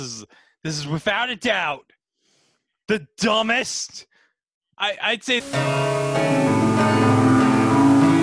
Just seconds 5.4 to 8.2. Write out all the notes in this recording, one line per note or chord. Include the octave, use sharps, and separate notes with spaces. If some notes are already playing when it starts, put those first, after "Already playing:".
Already playing: C#4
C#3 E3 A3 D#4
D#3 F#3 A3 C#4
C3
A2
A2
A2 G#3 D#4 F#4 A4
C3
A2
C3
C3
A2 C3 D#3 F#3 C#4
C#3
E3 F#3 C#4 E4 G#4